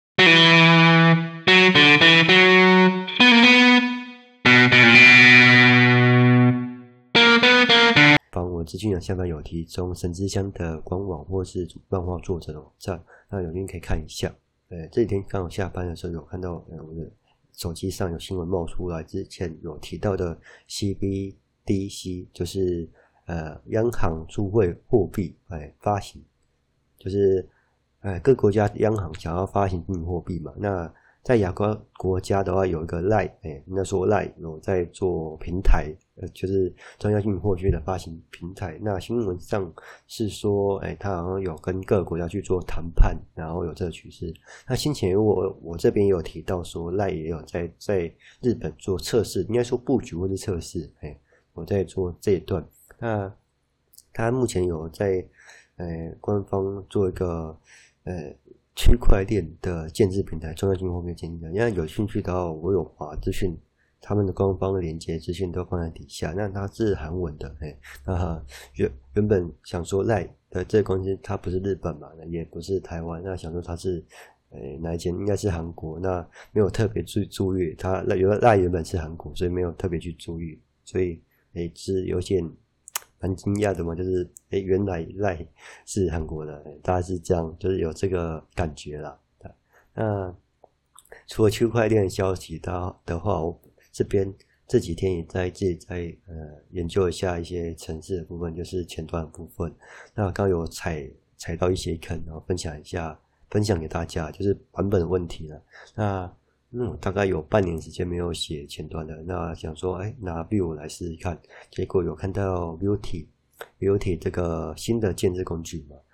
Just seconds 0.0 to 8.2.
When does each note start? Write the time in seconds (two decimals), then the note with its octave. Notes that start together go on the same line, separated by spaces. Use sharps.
0.19 F#3
0.26 E3
1.48 F#3
1.75 D3
2.01 E3
2.29 F#3
3.20 B3
3.32 A#3
3.43 B3
4.46 B2
4.72 B2
4.83 A#2
4.95 B2
7.16 A#3
7.43 B3
7.70 A#3
7.96 D3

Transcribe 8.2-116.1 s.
帮我资讯栏下方有提供神之乡的官网或是漫画作者的网站，那有兴趣可以看一下。呃，这几天刚好下班的时候有看到，呃，我的手机上有新闻冒出来，之前有提到的 CBDC，就是 呃央行数位货币哎发行，就是呃各国家央行想要发行虚拟货币嘛，那。在亚洲国家的话，有一个赖，哎，那说赖有在做平台，呃，就是中央信货区的发行平台。那新闻上是说，哎，他好像有跟各个国家去做谈判，然后有这个趋势。那先前我我这边也有提到说，赖也有在在日本做测试，应该说布局或是测试，哎，我在做这一段。那他目前有在，呃，官方做一个，呃。区块链的建制平台，中央信货币建立的。因为有兴趣的话，我有把资讯，他们的官方连接资讯都放在底下。那它是很稳的，嘿，那原原本想说赖的这个公司，它不是日本嘛，也不是台湾，那想说它是，呃，哪一间？应该是韩国。那没有特别注注意，它那原赖原本是韩国，所以没有特别去注意，所以诶是有点。蛮惊讶的嘛，就是诶，原来赖是韩国的，大概是这样，就是有这个感觉啦。那除了区块链消息的的话，我这边这几天也在自己在呃研究一下一些城市的部分，就是前端的部分。那刚有踩踩到一些坑，然后分享一下，分享给大家，就是版本的问题了。那 嗯，大概有半年时间没有写前端的，那想说，哎，拿 Vue 来试试看，结果有看到 Vue.Vue 这个新的建制工具嘛，